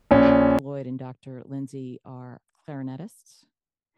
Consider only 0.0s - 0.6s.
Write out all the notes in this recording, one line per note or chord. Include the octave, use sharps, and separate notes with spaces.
A#1 C#4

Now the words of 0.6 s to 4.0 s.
Lloyd and Dr. Lindsey are clarinetists,